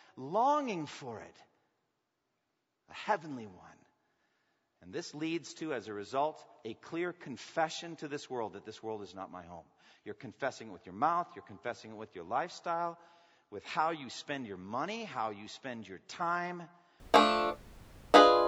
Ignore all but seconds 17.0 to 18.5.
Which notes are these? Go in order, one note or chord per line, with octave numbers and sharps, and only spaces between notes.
F3 A3 D4
D4 F4 G#4 B4 D#5